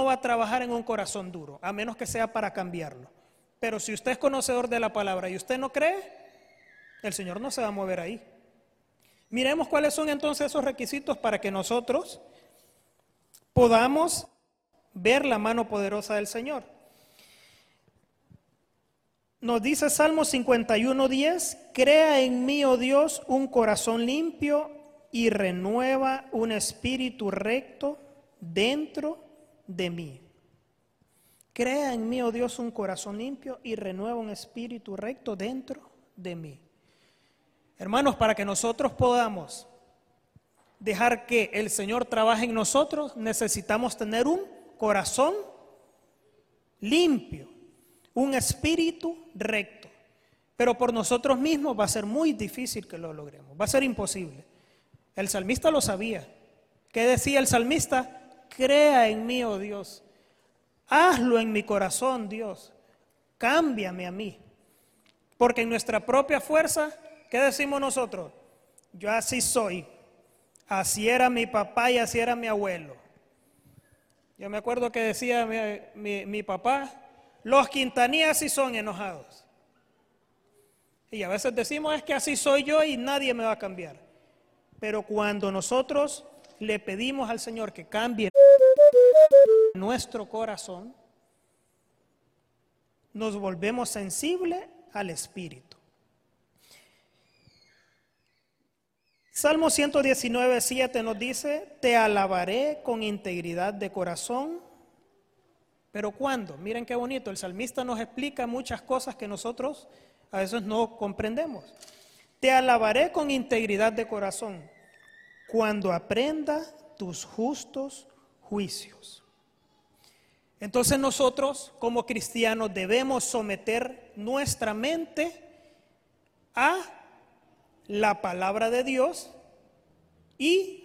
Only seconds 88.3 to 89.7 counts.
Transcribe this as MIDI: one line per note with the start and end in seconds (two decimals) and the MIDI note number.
88.36 88.55 73
88.60 88.73 72
88.78 88.88 74
88.94 89.11 71
89.14 89.25 75
89.32 89.44 73
89.47 89.66 69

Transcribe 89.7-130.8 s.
nuestro corazón, nos volvemos sensibles al Espíritu. Salmo 119, 7 nos dice, te alabaré con integridad de corazón. Pero ¿cuándo? Miren qué bonito, el salmista nos explica muchas cosas que nosotros a veces no comprendemos. Te alabaré con integridad de corazón cuando aprenda tus justos juicios. Entonces nosotros como cristianos debemos someter nuestra mente a la palabra de Dios y